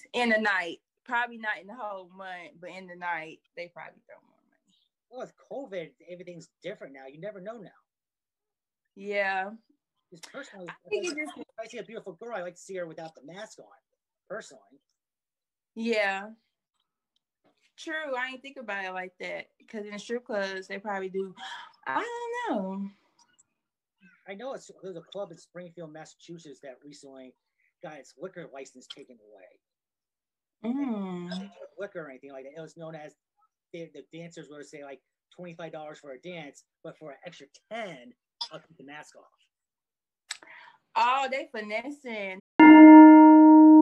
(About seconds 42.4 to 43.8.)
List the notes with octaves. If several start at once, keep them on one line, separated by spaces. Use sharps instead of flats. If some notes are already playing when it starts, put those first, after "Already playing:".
D#4